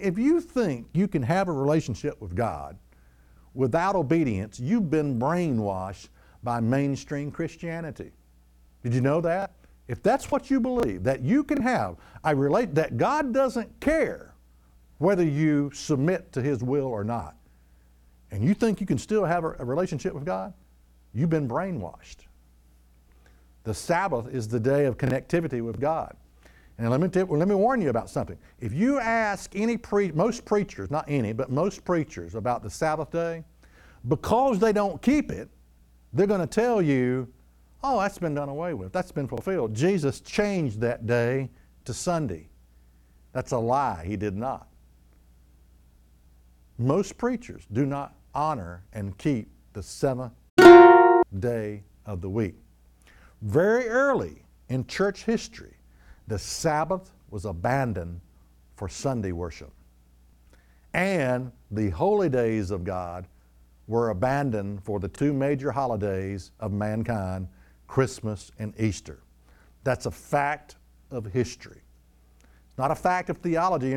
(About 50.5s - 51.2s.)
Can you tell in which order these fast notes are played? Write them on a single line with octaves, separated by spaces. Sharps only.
F#4 A#4 F4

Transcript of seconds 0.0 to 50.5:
if you think you can have a relationship with God without obedience, you've been brainwashed by mainstream Christianity. Did you know that? If that's what you believe, that you can have, I relate that God doesn't care whether you submit to His will or not, and you think you can still have a, relationship with God, you've been brainwashed. The Sabbath is the day of connectivity with God. And let me, well, let me warn you about something. If you ask any pre- most preachers, not any, but most preachers about the Sabbath day, because they don't keep it, they're going to tell you, oh, that's been done away with. That's been fulfilled. Jesus changed that day to Sunday. That's a lie. He did not. Most preachers do not honor and keep the seventh